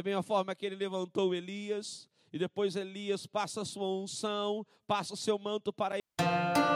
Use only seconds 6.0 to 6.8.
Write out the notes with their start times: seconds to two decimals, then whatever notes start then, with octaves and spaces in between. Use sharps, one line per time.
6.19 F3
6.55 D4